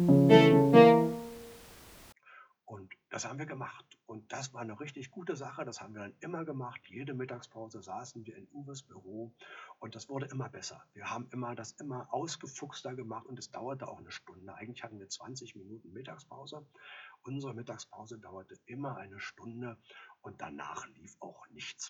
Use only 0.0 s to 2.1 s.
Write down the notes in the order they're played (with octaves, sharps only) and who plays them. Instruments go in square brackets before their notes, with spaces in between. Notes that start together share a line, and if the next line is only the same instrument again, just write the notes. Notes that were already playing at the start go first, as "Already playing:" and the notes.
Already playing: [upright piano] F3
C#3
[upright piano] E3 [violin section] A3 A4
[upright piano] C#3
[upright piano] E3 [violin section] A#3